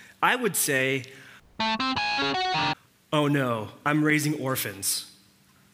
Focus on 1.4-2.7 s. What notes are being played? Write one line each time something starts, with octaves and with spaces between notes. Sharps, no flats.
A3
C4
A2 G#5
C#4 G#4
F#4
D#3 D4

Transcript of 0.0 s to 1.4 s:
I would say,